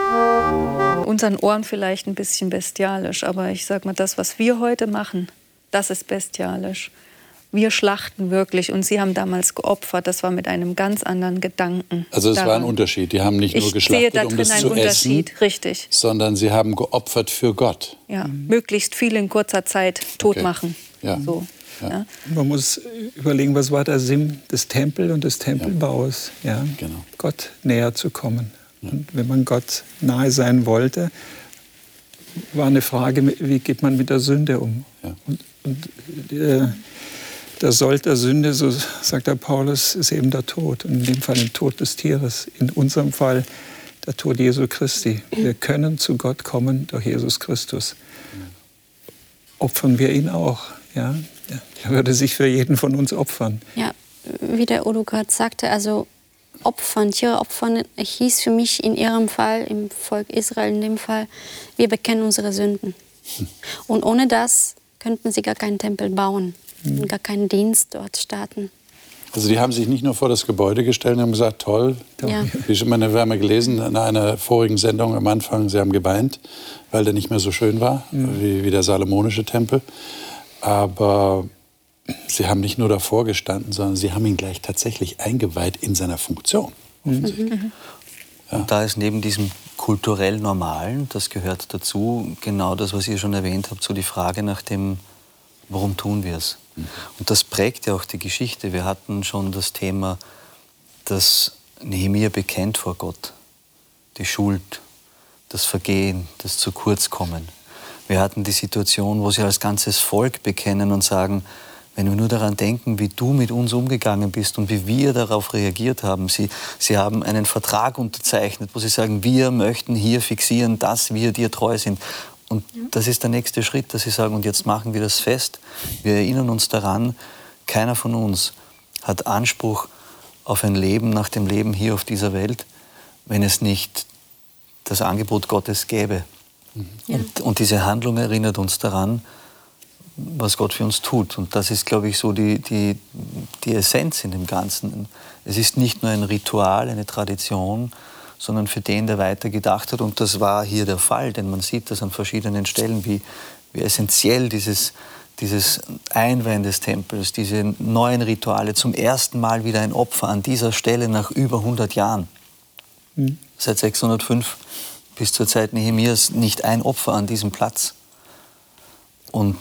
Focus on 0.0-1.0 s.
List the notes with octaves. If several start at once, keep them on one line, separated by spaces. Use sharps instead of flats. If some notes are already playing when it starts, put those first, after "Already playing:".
Already playing: G4
A#3
D#2
C#3
G4
F3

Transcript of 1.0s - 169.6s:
unseren Ohren vielleicht ein bisschen bestialisch, aber ich sage mal, das, was wir heute machen, das ist bestialisch. wir schlachten wirklich und sie haben damals geopfert. Das war mit einem ganz anderen Gedanken. Also es war ein Unterschied. Die haben nicht nur geschlachtet, um das einen zu Unterschied. essen, Richtig. sondern sie haben geopfert für Gott. Ja, mhm. möglichst viel in kurzer Zeit tot okay. machen. Ja. So. Ja. Ja. Man muss überlegen, was war der Sinn des Tempels und des Tempelbaus, ja. Genau. Gott näher zu kommen. Und wenn man Gott nahe sein wollte, war eine Frage, wie geht man mit der Sünde um? Und, und äh, der Sold der Sünde, so sagt der Paulus, ist eben der Tod. Und in dem Fall der Tod des Tieres. In unserem Fall der Tod Jesu Christi. Wir können zu Gott kommen durch Jesus Christus. Opfern wir ihn auch. Ja? Er würde sich für jeden von uns opfern. Ja, wie der Udo gerade sagte, also opfern, Tiere opfern, hieß für mich in ihrem Fall, im Volk Israel in dem Fall, wir bekennen unsere Sünden. Und ohne das könnten sie gar keinen Tempel bauen und gar keinen Dienst dort starten. Also die haben sich nicht nur vor das Gebäude gestellt und haben gesagt, toll. Ja. Wie schon mal, wir haben gelesen in einer vorigen Sendung am Anfang, sie haben geweint, weil der nicht mehr so schön war mhm. wie, wie der salomonische Tempel. Aber sie haben nicht nur davor gestanden, sondern sie haben ihn gleich tatsächlich eingeweiht in seiner Funktion. Mhm. Ja. Und da ist neben diesem kulturell Normalen, das gehört dazu, genau das, was ihr schon erwähnt habt, so die Frage nach dem, warum tun wir es? Und das prägt ja auch die Geschichte. Wir hatten schon das Thema, dass Nehemiah bekennt vor Gott die Schuld, das Vergehen, das zu kurz kommen. Wir hatten die Situation, wo sie als ganzes Volk bekennen und sagen, wenn wir nur daran denken, wie du mit uns umgegangen bist und wie wir darauf reagiert haben. Sie, sie haben einen Vertrag unterzeichnet, wo sie sagen, wir möchten hier fixieren, dass wir dir treu sind. Und das ist der nächste Schritt, dass sie sagen, und jetzt machen wir das fest. Wir erinnern uns daran, keiner von uns hat Anspruch auf ein Leben nach dem Leben hier auf dieser Welt, wenn es nicht das Angebot Gottes gäbe. Ja. Und, und, diese Handlung erinnert uns daran, was Gott für uns tut. Und das ist, glaube ich, so die, die, die Essenz in dem Ganzen. Es ist nicht nur ein Ritual, eine Tradition, sondern für den, der weiter gedacht hat. Und das war hier der Fall, denn man sieht das an verschiedenen Stellen, wie, wie essentiell dieses, dieses Einweihen des Tempels, diese neuen Rituale, zum ersten Mal wieder ein Opfer an dieser Stelle nach über 100 Jahren. Mhm. Seit 605 bis zur Zeit Nehemias nicht ein Opfer an diesem Platz. Und